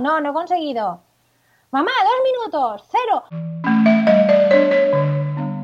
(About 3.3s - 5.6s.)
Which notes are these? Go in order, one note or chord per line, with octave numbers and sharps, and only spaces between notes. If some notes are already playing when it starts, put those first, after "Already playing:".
Already playing: E3
A3 C#4
E5
G3 D#5
D5
B3 D4 C#5
C#5
D3
G3 B3 D4